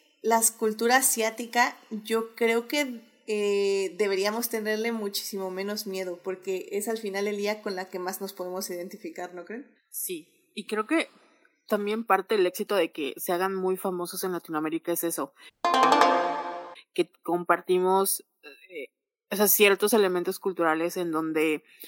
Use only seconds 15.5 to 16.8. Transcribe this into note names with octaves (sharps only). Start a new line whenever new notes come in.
F4
C4
E3
D4
F3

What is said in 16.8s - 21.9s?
que compartimos eh, esos ciertos elementos culturales en donde